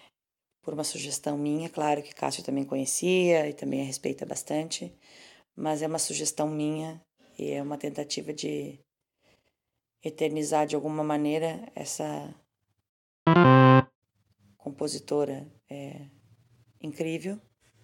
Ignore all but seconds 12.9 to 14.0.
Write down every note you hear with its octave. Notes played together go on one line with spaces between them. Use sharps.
E3
F3
C3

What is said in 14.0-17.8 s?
compositora é, incrível,